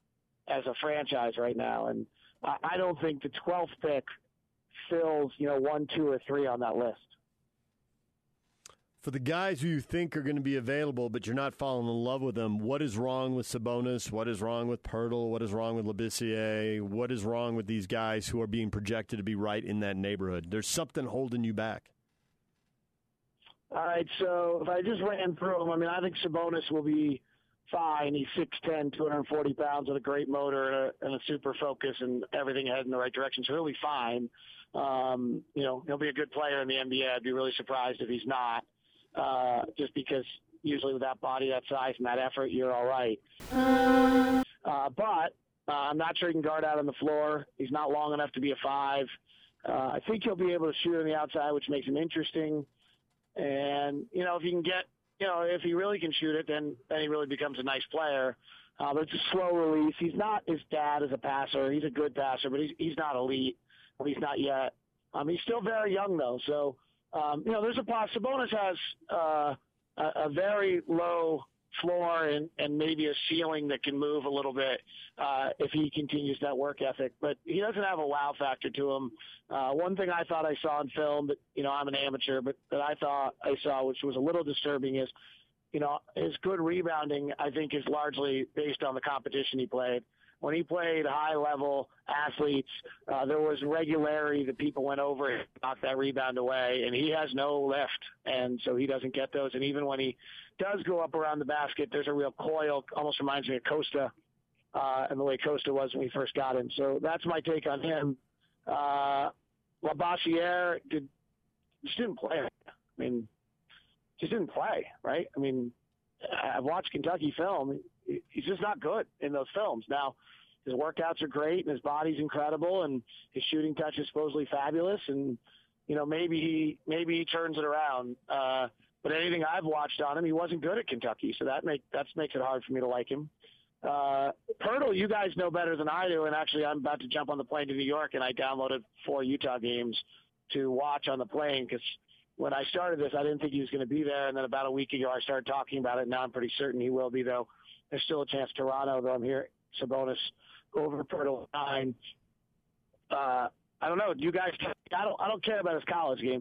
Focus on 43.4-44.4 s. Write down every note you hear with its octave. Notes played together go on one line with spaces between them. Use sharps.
C4 B4